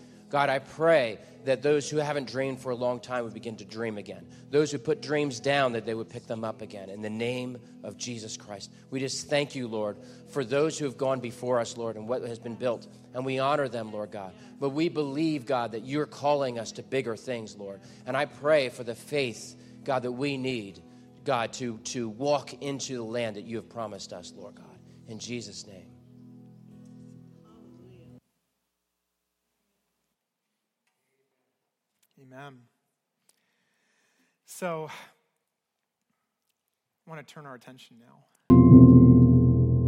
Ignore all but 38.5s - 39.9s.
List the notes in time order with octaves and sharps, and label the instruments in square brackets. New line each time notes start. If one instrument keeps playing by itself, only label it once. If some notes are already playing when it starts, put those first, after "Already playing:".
Already playing: [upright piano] E1 E2 C3 F3 C6
E1 E2 C3 F3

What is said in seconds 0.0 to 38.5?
God, I pray that those who haven't dreamed for a long time would begin to dream again. Those who put dreams down, that they would pick them up again. In the name of Jesus Christ. We just thank you, Lord, for those who have gone before us, Lord, and what has been built. And we honor them, Lord God. But we believe, God, that you're calling us to bigger things, Lord. And I pray for the faith, God, that we need, God, to, to walk into the land that you have promised us, Lord God. In Jesus' name. Amen. So, I want to turn our attention now.